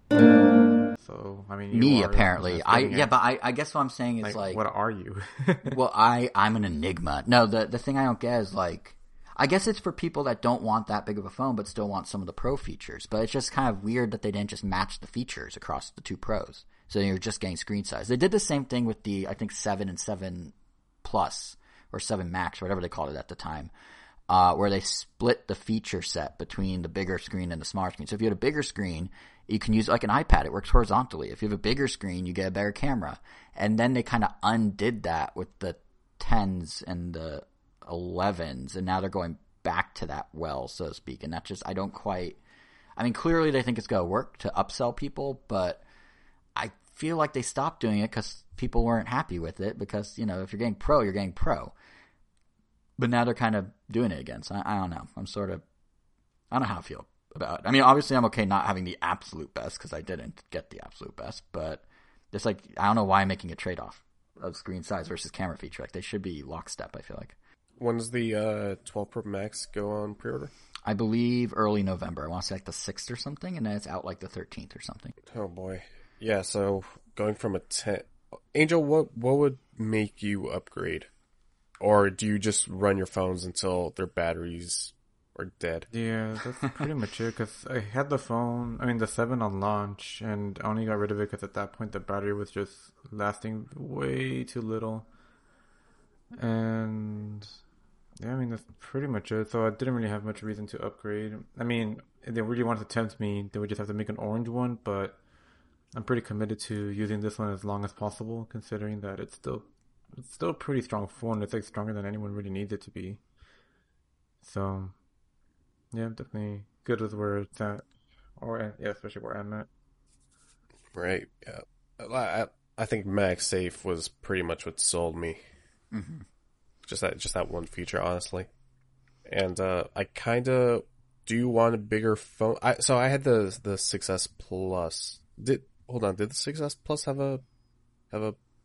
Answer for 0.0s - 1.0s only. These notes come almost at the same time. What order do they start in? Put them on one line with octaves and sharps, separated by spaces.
D4 G#2 A#3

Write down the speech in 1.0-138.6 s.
So I mean, you Me are apparently. I yeah, but I, I guess what I'm saying is like, like what are you? well, I I'm an enigma. No, the the thing I don't get is like I guess it's for people that don't want that big of a phone but still want some of the pro features. But it's just kind of weird that they didn't just match the features across the two pros. So you're just getting screen size. They did the same thing with the I think 7 and 7 Plus or 7 Max or whatever they called it at the time. Uh, where they split the feature set between the bigger screen and the smaller screen. So if you had a bigger screen, you can use it like an iPad. It works horizontally. If you have a bigger screen, you get a better camera. And then they kind of undid that with the 10s and the 11s, and now they're going back to that well, so to speak. And that just, I don't quite, I mean, clearly they think it's going to work to upsell people, but I feel like they stopped doing it because people weren't happy with it because, you know, if you're getting pro, you're getting pro. But now they're kind of doing it again, so I, I don't know. I'm sort of, I don't know how I feel about it. I mean, obviously I'm okay not having the absolute best because I didn't get the absolute best, but it's like, I don't know why I'm making a trade off of screen size versus camera feature. Like they should be lockstep, I feel like. When does the uh, 12 Pro Max go on pre-order? I believe early November. I want to say like the 6th or something, and then it's out like the 13th or something. Oh boy. Yeah, so going from a 10 Angel, what what would make you upgrade? Or do you just run your phones until their batteries are dead? Yeah, that's pretty much it. Because I had the phone, I mean the seven on launch, and I only got rid of it because at that point the battery was just lasting way too little. And yeah, I mean that's pretty much it. So I didn't really have much reason to upgrade. I mean, if they really wanted to tempt me, they would just have to make an orange one. But I'm pretty committed to using this one as long as possible, considering that it's still it's still a pretty strong phone. It's like stronger than anyone really needs it to be. So yeah, I'm definitely good with where it's at, or yeah, especially where I'm at. Right. Yeah. I, I think MagSafe was pretty much what sold me. Mm-hmm. Just that, just that one feature, honestly. And uh, I kind of do want a bigger phone. I so I had the the 6S Plus. Did hold on? Did the 6S Plus have a have a